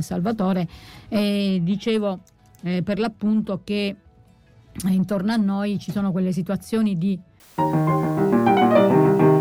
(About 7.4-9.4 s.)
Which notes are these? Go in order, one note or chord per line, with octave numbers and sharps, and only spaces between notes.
D#2 A#5
D#3
D#2 C6
D#3
C2
A#2
C2 G5
F#5
A#2
D#5
C2 D5
C3 D#3
C2
C3 D#3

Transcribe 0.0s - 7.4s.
Salvatore, dicevo eh, per l'appunto che intorno a noi ci sono quelle situazioni di